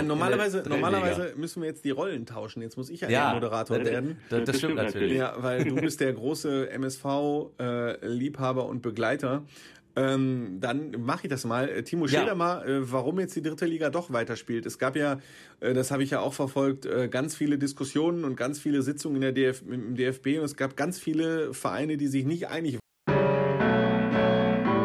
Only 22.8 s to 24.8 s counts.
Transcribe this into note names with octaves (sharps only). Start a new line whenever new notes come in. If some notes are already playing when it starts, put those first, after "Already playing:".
F#2 C#3 G3 C#4
B1 B2 A3 C#4
B1 B2 A3 C#4
A2 G3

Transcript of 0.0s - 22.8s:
Also normalerweise, normalerweise müssen wir jetzt die Rollen tauschen. Jetzt muss ich ja, ja der Moderator werden. Das, das stimmt natürlich. Ja, weil du bist der große MSV-Liebhaber äh, und Begleiter. Ähm, dann mache ich das mal. Äh, Timo, schilder ja. mal, äh, warum jetzt die dritte Liga doch weiterspielt. Es gab ja, äh, das habe ich ja auch verfolgt, äh, ganz viele Diskussionen und ganz viele Sitzungen in der DF im DFB und es gab ganz viele Vereine, die sich nicht einig